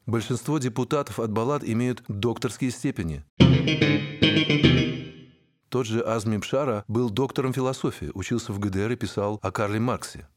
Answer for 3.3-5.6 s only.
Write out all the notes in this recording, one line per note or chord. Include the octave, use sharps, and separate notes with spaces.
E2 C3 D#3 F3
D3 E3
D#3
G#2 D3
G#2 D#3
D#3
D3
E2 C3 D#3
D#3